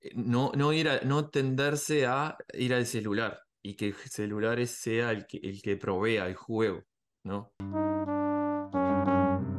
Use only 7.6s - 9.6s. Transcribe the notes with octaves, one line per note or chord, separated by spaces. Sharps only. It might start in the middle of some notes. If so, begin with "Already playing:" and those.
Already playing: G2
D#4
D4
F#2 C#4
G2
F#2 C#4
G2
C3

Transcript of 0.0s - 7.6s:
no, no, ir a- no tenderse a ir al celular y que el celular sea el que, el que provea el juego, ¿no?